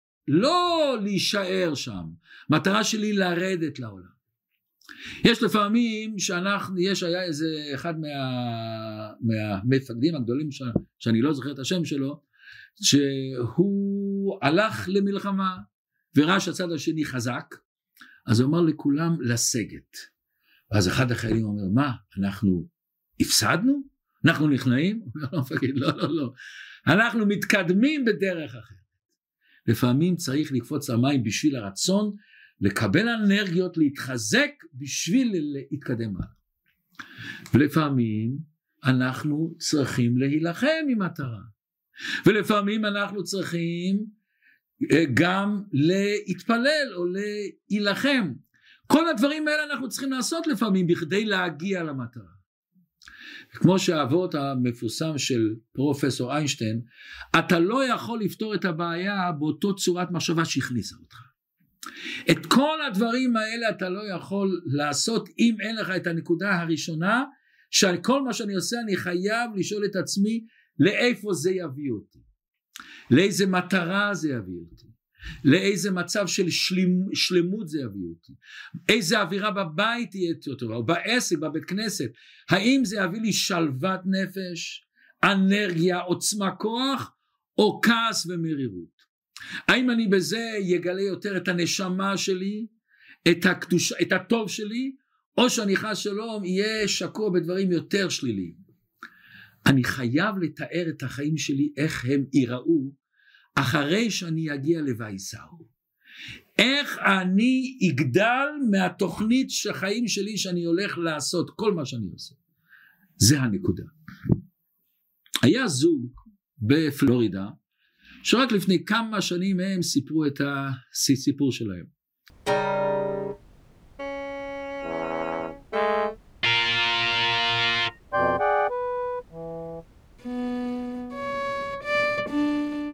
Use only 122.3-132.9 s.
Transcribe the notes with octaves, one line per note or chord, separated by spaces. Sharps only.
C#3 G3 D#4 A#4
C#4
E2
G#3 A3
F4 A#4
F2 B2 D5 G5 C6 G6
G#4 D5 F#5 G5
B4
E3
B3
C#5
D5
D4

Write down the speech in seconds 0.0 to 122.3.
לא להישאר שם מטרה שלי לרדת לעולם. יש לפעמים שאנחנו יש היה איזה אחד מה, מהמפקדים הגדולים ש, שאני לא זוכר את השם שלו שהוא הלך למלחמה וראה שהצד השני חזק אז הוא אמר לכולם לסגת. ואז אחד החיילים אומר, מה, אנחנו הפסדנו? אנחנו נכנעים? הוא אומר למפקד, לא, לא, לא. אנחנו מתקדמים בדרך אחרת. לפעמים צריך לקפוץ למים בשביל הרצון, לקבל אנרגיות, להתחזק בשביל להתקדם הלאה. ולפעמים אנחנו צריכים להילחם עם מטרה. ולפעמים אנחנו צריכים גם להתפלל או להילחם. כל הדברים האלה אנחנו צריכים לעשות לפעמים בכדי להגיע למטרה. כמו שהאבות המפורסם של פרופסור איינשטיין, אתה לא יכול לפתור את הבעיה באותו צורת מחשבה שהכניסה אותך. את כל הדברים האלה אתה לא יכול לעשות אם אין לך את הנקודה הראשונה, שכל מה שאני עושה אני חייב לשאול את עצמי לאיפה זה יביא אותי. לאיזה מטרה זה יביא אותי, לאיזה מצב של שלמ, שלמות זה יביא אותי, איזה אווירה בבית תהיה יותר טובה, או בעסק, בבית כנסת, האם זה יביא לי שלוות נפש, אנרגיה, עוצמה, כוח, או כעס ומרירות. האם אני בזה יגלה יותר את הנשמה שלי, את, הקדוש, את הטוב שלי, או שאני חס שלום יהיה שקוע בדברים יותר שליליים. אני חייב לתאר את החיים שלי איך הם ייראו אחרי שאני אגיע לווייסאו. איך אני אגדל מהתוכנית החיים שלי שאני הולך לעשות כל מה שאני עושה. זה הנקודה. היה זוג בפלורידה שרק לפני כמה שנים הם סיפרו את הסיפור שלהם.